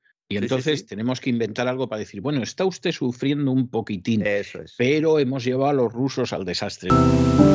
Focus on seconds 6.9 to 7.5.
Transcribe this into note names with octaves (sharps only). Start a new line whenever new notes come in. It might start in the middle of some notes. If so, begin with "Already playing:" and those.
Already playing: E2 C3 E3 B3 E6
D3 G3 D4